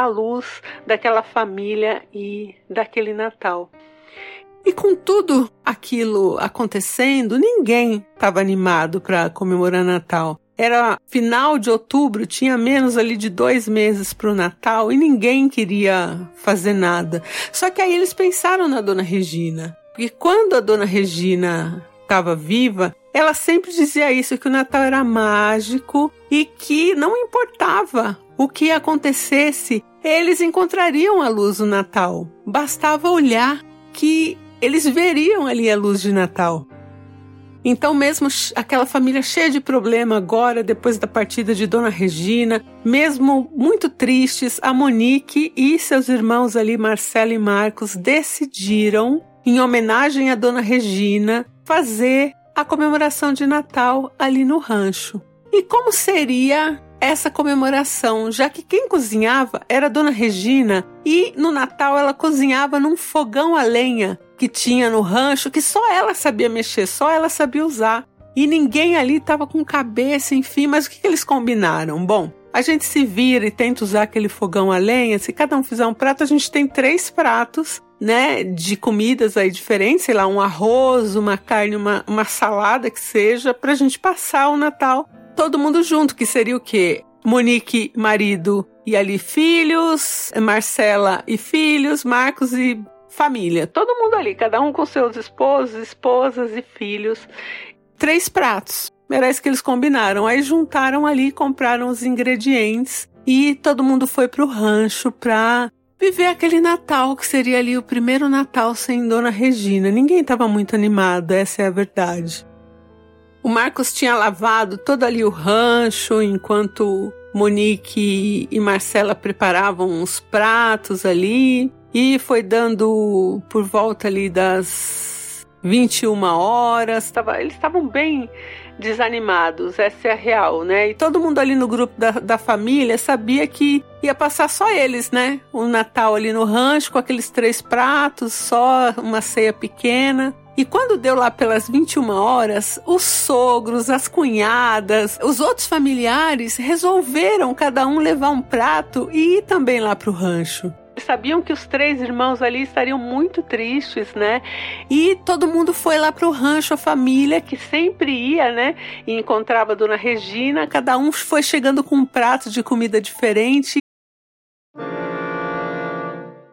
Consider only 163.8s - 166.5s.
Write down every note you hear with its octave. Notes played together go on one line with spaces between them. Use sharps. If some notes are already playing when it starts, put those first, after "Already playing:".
C#3 E3 F3 A#3 D4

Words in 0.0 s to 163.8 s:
a luz daquela família e daquele Natal. E com tudo aquilo acontecendo, ninguém estava animado para comemorar Natal. Era final de outubro, tinha menos ali de dois meses para o Natal e ninguém queria fazer nada. Só que aí eles pensaram na Dona Regina, porque quando a Dona Regina estava viva, ela sempre dizia isso que o Natal era mágico e que não importava o que acontecesse, eles encontrariam a luz do Natal. Bastava olhar que eles veriam ali a luz de Natal. Então, mesmo aquela família cheia de problema agora, depois da partida de Dona Regina, mesmo muito tristes, a Monique e seus irmãos ali, Marcelo e Marcos, decidiram, em homenagem a Dona Regina, fazer a comemoração de Natal ali no rancho. E como seria essa comemoração, já que quem cozinhava era Dona Regina e no Natal ela cozinhava num fogão a lenha que tinha no rancho que só ela sabia mexer, só ela sabia usar. E ninguém ali estava com cabeça, enfim, mas o que, que eles combinaram? Bom, a gente se vira e tenta usar aquele fogão a lenha. Se cada um fizer um prato, a gente tem três pratos, né, de comidas aí diferentes, sei lá, um arroz, uma carne, uma, uma salada que seja, para a gente passar o Natal todo mundo junto, que seria o quê? Monique, marido e ali filhos, Marcela e filhos, Marcos e família, todo mundo ali, cada um com seus esposos, esposas e filhos. Três pratos. Isso que eles combinaram. Aí juntaram ali, compraram os ingredientes e todo mundo foi pro rancho pra viver aquele Natal que seria ali o primeiro Natal sem Dona Regina. Ninguém estava muito animado, essa é a verdade. O Marcos tinha lavado todo ali o rancho enquanto Monique e Marcela preparavam os pratos ali. E foi dando por volta ali das 21 horas. Tava, eles estavam bem desanimados, essa é a real, né? E todo mundo ali no grupo da, da família sabia que ia passar só eles, né? O Natal ali no rancho com aqueles três pratos, só uma ceia pequena. E quando deu lá pelas 21 horas, os sogros, as cunhadas, os outros familiares resolveram cada um levar um prato e ir também lá para o rancho sabiam que os três irmãos ali estariam muito tristes, né? E todo mundo foi lá para o rancho, a família que sempre ia, né? E encontrava a dona Regina, cada um foi chegando com um prato de comida diferente